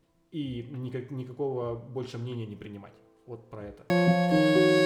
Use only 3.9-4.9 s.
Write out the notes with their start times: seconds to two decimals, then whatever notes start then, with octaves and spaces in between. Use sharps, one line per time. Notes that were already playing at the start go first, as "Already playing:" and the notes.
Already playing: F3 C#5
4.07 F3
4.31 D#3 C#5
4.55 F#4